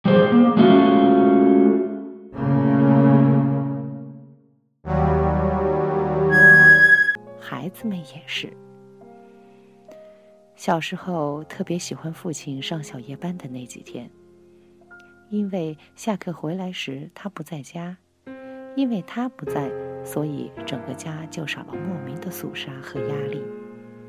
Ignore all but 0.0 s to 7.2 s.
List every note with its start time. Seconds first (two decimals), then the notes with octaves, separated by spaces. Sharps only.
0.05 G3 G#3 C5
0.32 A#3
0.57 G#3 A3 C#4 F4 F#4
2.34 A#2 C#3 A3 A#3
4.84 D#2 F#3 G3
6.30 G#6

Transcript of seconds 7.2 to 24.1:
孩子们也是。小时候特别喜欢父亲上小夜班的那几天，因为下课回来时他不在家，因为他不在，所以整个家就少了莫名的肃杀和压力。